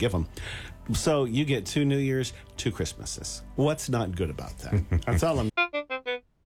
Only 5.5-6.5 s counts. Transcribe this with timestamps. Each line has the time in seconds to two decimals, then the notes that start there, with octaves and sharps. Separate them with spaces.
5.57 F4
5.74 D4
5.90 C4
6.06 B3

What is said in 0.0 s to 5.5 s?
give him. So you get two New Year's, two Christmases. What's not good about that? That's all I'm